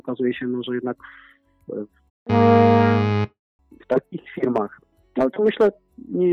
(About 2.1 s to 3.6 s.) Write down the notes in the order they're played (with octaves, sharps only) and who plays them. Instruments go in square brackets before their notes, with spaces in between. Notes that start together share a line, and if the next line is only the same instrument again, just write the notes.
[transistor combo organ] G#2 [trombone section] A#3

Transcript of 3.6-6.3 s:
w takich firmach, ale to myślę nie